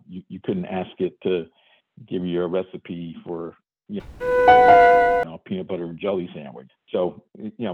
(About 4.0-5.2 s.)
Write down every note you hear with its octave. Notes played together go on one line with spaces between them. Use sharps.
B4
F#5
F5